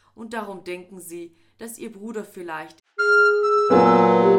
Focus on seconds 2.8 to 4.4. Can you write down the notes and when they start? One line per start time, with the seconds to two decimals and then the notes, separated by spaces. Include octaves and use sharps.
2.98 G#4 F6
3.42 E6
3.70 A#2 F#3 B3 G#5
4.21 G4